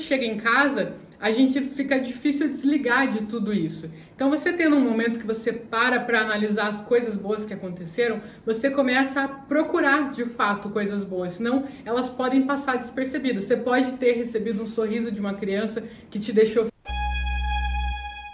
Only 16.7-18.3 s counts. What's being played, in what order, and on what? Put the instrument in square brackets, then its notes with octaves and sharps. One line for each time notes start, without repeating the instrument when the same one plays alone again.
[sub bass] B1 [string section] G#5